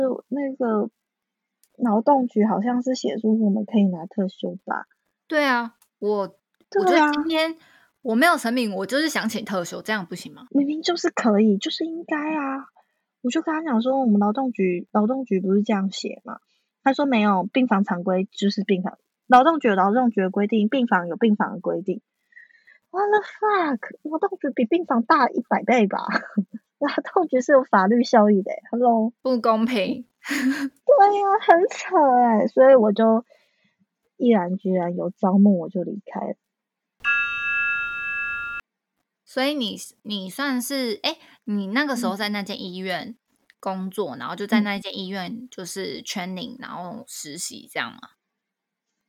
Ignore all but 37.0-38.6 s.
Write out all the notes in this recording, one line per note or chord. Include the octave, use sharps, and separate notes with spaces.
D6 F6 G#6 E7 F7